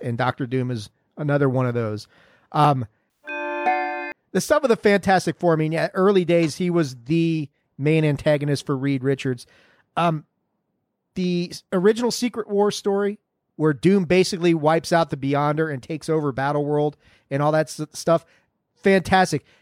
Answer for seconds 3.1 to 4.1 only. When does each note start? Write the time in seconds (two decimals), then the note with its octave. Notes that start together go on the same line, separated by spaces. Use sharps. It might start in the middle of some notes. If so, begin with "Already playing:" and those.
3.27 D4 F4 G6 D#7
3.66 F#5 A6 C7